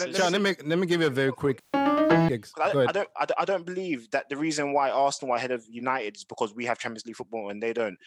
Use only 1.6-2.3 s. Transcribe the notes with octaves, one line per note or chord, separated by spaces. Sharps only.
C#4
D4
D#4
E3 E4